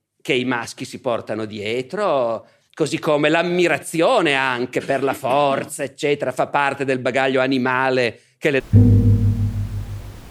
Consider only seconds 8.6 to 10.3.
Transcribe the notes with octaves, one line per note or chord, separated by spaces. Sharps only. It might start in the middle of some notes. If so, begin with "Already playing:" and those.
G1 G#2 A#3 B3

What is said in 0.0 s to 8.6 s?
che i maschi si portano dietro così come l'ammirazione anche per la forza, eccetera, fa parte del bagaglio animale che le